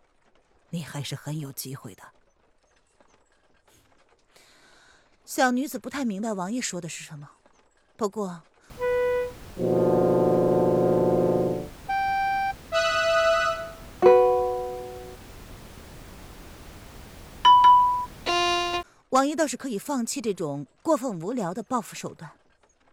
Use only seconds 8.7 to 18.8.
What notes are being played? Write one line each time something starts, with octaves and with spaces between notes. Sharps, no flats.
B4
D#2 B2 D3 F3
G5
E5 D#6 E6 F#6
F#4 B4
B5
B5
F4